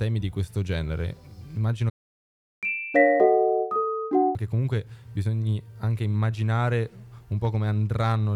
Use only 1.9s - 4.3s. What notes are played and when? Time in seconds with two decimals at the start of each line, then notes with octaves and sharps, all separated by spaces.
2.63 D7 E7
2.94 D4 A#4 C#5 F5 A#6 B6
3.20 F#4 A4 D#5 F#5
3.71 A4 D#6
4.11 D4 F#4 F#5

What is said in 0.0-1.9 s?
temi di questo genere? Immagino